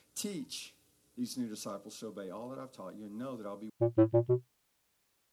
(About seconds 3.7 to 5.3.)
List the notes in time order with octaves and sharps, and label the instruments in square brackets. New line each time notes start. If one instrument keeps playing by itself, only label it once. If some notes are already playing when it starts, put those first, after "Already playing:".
[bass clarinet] A#2
A2
A#2
B2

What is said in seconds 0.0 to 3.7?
Teach these new disciples to obey all that I've taught you and know that I'll be